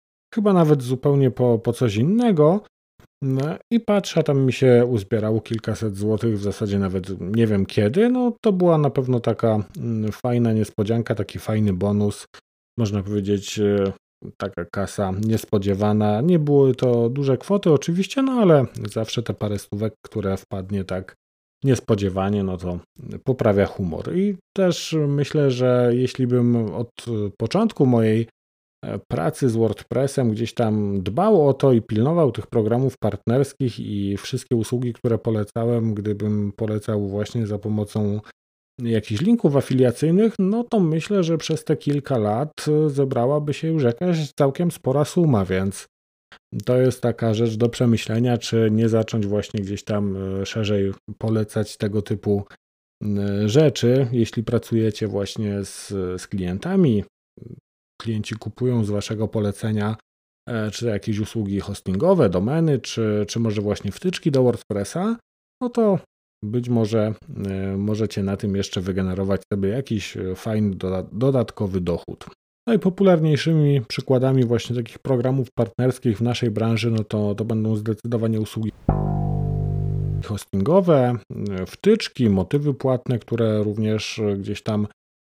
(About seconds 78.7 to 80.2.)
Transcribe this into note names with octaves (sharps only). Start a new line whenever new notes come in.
G1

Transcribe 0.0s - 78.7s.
chyba nawet zupełnie po, po coś innego. No i patrzę, tam mi się uzbierało kilkaset złotych, w zasadzie nawet nie wiem kiedy. No to była na pewno taka mm, fajna niespodzianka, taki fajny bonus. Można powiedzieć, e, taka kasa niespodziewana. Nie były to duże kwoty oczywiście, no ale zawsze te parę stówek, które wpadnie tak niespodziewanie, no to poprawia humor. I też myślę, że jeśli bym od początku mojej pracy z WordPressem gdzieś tam dbał o to i pilnował tych programów partnerskich i wszystkie usługi, które polecałem, gdybym polecał właśnie za pomocą jakichś linków afiliacyjnych, no to myślę, że przez te kilka lat y, zebrałaby się już jakaś całkiem spora suma, więc to jest taka rzecz do przemyślenia, czy nie zacząć właśnie gdzieś tam y, szerzej polecać tego typu rzeczy, jeśli pracujecie właśnie z, z klientami. Klienci kupują z waszego polecenia e, czy jakieś usługi hostingowe, domeny, czy, czy może właśnie wtyczki do WordPressa, no to być może e, możecie na tym jeszcze wygenerować sobie jakiś e, fajny dodatkowy dochód. Najpopularniejszymi przykładami właśnie takich programów partnerskich w naszej branży no to, to będą zdecydowanie usługi